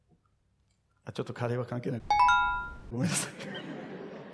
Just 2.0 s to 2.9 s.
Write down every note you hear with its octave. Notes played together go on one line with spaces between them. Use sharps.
G#5
B5
F6